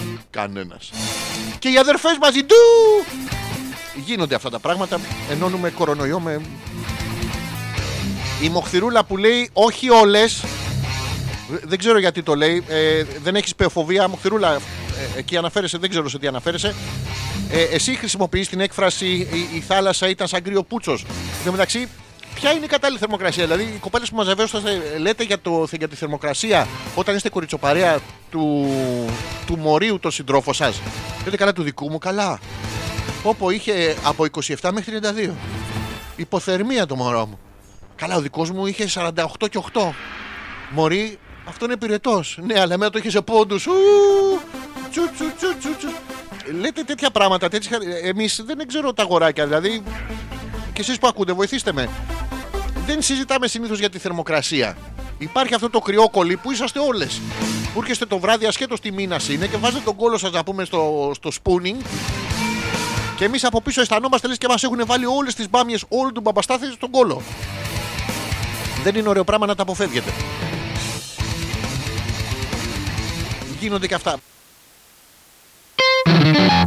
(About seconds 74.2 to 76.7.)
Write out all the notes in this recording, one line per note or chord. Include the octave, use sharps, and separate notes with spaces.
C5
E3 F#3
D3 D#3
F#3 D4
F2 G#5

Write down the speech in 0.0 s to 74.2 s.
Κανένας. Και οι αδερφές μαζί του. Γίνονται αυτά τα πράγματα. Ενώνουμε κορονοϊό με... Η Μοχθηρούλα που λέει όχι όλες δεν ξέρω γιατί το λέει. Ε, δεν έχεις πεοφοβία. Μοχθηρούλα, ε, εκεί αναφέρεσαι, δεν ξέρω σε τι αναφέρεσαι. Ε, εσύ χρησιμοποιείς την έκφραση η, η θάλασσα ήταν σαν κρύο πούτσος. Εν τω μεταξύ, ποια είναι η κατάλληλη θερμοκρασία; Δηλαδή, οι κοπέλες που μαζεύεστε λέτε για, το, για τη θερμοκρασία όταν είστε κοριτσοπαρέα του, του μορίου των συντρόφων σας. Λέτε καλά του δικού μου, καλά. Όπω είχε από 27 μέχρι 32. Υποθερμία το μωρό μου. Καλά, ο δικός μου είχε 48 και 8. Μωρή, αυτό είναι πυρετός. Ναι, αλλά εμένα το είχε σε πόντους. Λέτε τέτοια πράγματα. Εμείς δεν ξέρω τα αγοράκια. Δηλαδή, και εσείς που ακούτε, βοηθήστε με. Δεν συζητάμε συνήθως για τη θερμοκρασία. Υπάρχει αυτό το κρυόκολλη που είσαστε όλες. Που έρχεστε το βράδυ ασχέτως τι μήνας είναι και βάζετε τον κόλο σας να πούμε στο, στο spooning. Και εμείς από πίσω αισθανόμαστε λες και μας έχουν βάλει όλες τις μπάμιες όλου του μπαμπαστάθη στον κόλο. Δεν είναι ωραίο πράγμα να τα αποφεύγετε. Γίνονται και αυτά.